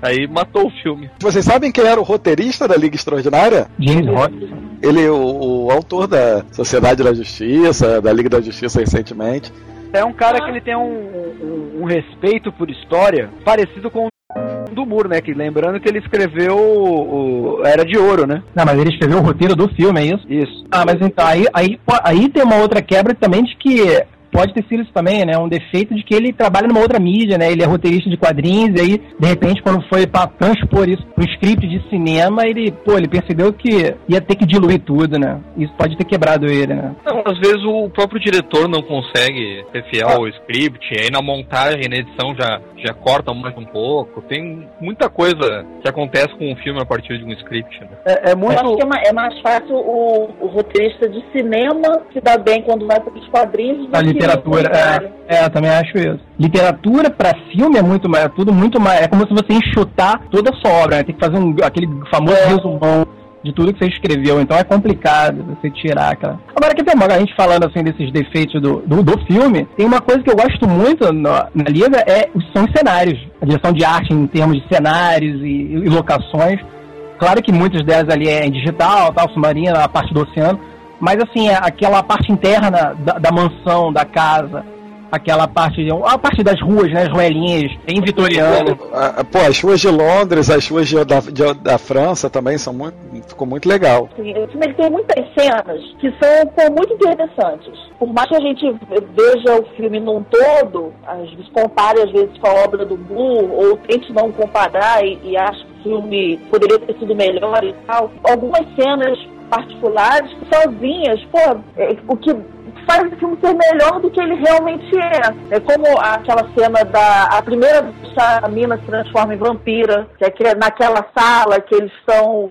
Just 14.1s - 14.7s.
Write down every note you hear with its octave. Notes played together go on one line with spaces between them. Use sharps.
F#5
A#2 A3 C4 C5 D#5